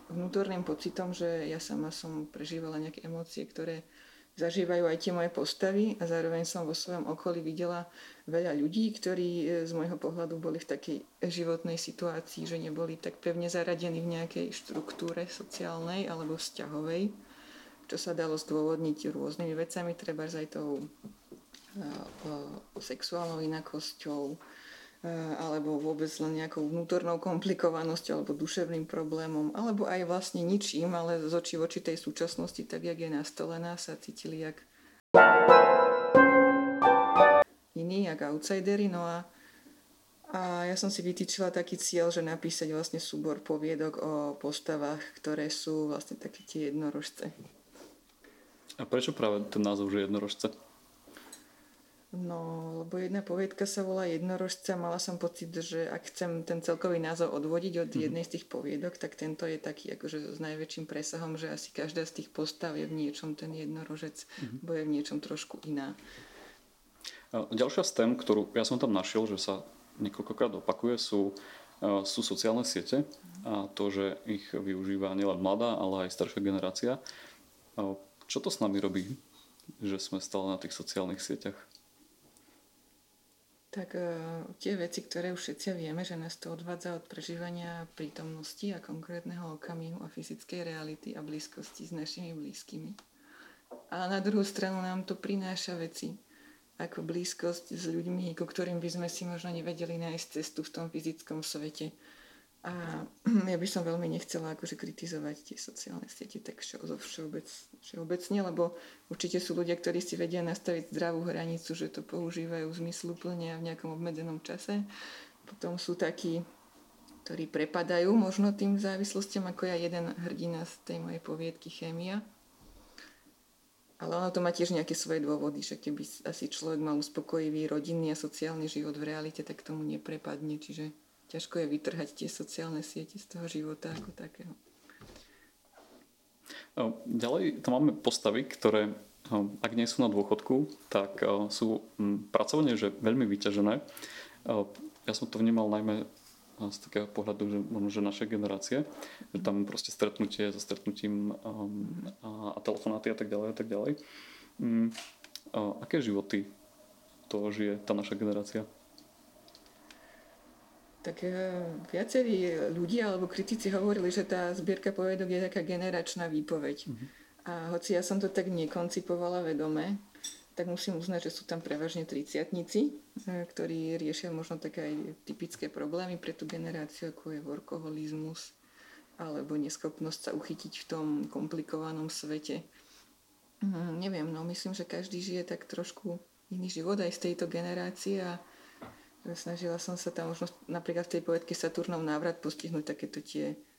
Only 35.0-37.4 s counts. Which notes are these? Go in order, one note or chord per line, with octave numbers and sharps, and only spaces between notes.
A#4 C#5 D#5 E5 F#5 A5
B4 C5 G#5 E6
C#4 C5
B4 G5 A5 D6
D5 F#5 A5 D6 D#6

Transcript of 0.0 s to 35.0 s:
vnútorným pocitom, že ja sama som prežívala nejaké emócie, ktoré zažívajú aj tie moje postavy a zároveň som vo svojom okolí videla veľa ľudí, ktorí e, z môjho pohľadu boli v takej životnej situácii, že neboli tak pevne zaradení v nejakej štruktúre sociálnej alebo vzťahovej, čo sa dalo zdôvodniť rôznymi vecami, treba aj tou e, sexuálnou inakosťou, alebo vôbec len nejakou vnútornou komplikovanosťou alebo duševným problémom, alebo aj vlastne ničím, ale z očí voči tej súčasnosti, tak jak je nastolená, sa cítili jak